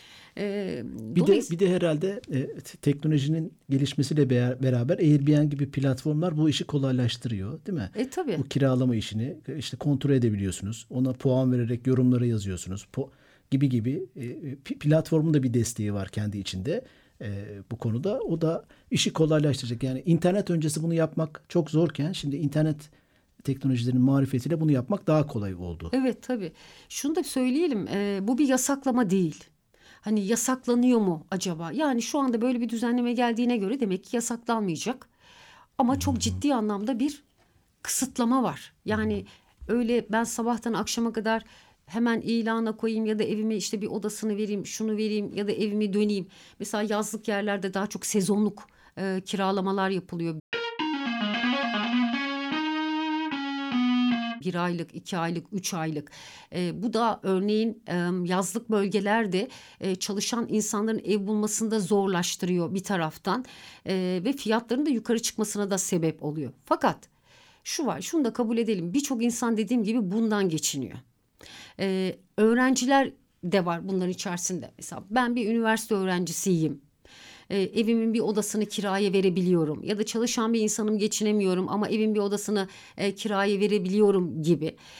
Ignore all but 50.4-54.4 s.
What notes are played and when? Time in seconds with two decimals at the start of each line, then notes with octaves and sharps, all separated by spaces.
50.54 A#4
50.80 D#4
50.93 C#4
51.06 A#3
51.20 G#3
51.34 A#3
51.43 B3
51.53 C#4
51.63 A#3
51.74 G#3
51.83 A#3
51.92 B3
52.02 A#3
52.13 C#4
52.53 D#4
53.32 C#4
53.72 B3
54.12 A#3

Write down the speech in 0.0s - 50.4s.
Ee, bir de bir de herhalde e, teknolojinin gelişmesiyle beraber Airbnb gibi platformlar bu işi kolaylaştırıyor, değil mi? E tabii. Bu kiralama işini işte kontrol edebiliyorsunuz. Ona puan vererek yorumlara yazıyorsunuz. Po gibi gibi e, platformun da bir desteği var kendi içinde e, bu konuda. O da işi kolaylaştıracak. Yani internet öncesi bunu yapmak çok zorken şimdi internet teknolojilerin marifetiyle bunu yapmak daha kolay oldu. Evet tabii. Şunu da söyleyelim. E, bu bir yasaklama değil hani yasaklanıyor mu acaba? Yani şu anda böyle bir düzenleme geldiğine göre demek ki yasaklanmayacak. Ama çok ciddi anlamda bir kısıtlama var. Yani öyle ben sabahtan akşama kadar hemen ilana koyayım ya da evime işte bir odasını vereyim, şunu vereyim ya da evimi döneyim. Mesela yazlık yerlerde daha çok sezonluk e, kiralamalar yapılıyor.